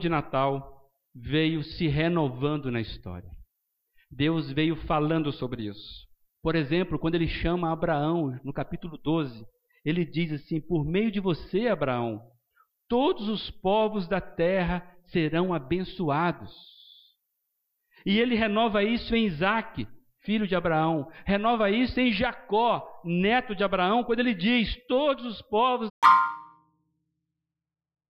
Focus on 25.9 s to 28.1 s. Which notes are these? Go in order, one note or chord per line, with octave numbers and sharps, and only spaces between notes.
A#5 C6 D6 D#6 F6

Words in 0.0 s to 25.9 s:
de Natal, veio se renovando na história. Deus veio falando sobre isso. Por exemplo, quando ele chama Abraão, no capítulo 12, ele diz assim: Por meio de você, Abraão, todos os povos da terra serão abençoados. E ele renova isso em Isaac, filho de Abraão. Renova isso em Jacó, neto de Abraão, quando ele diz: Todos os povos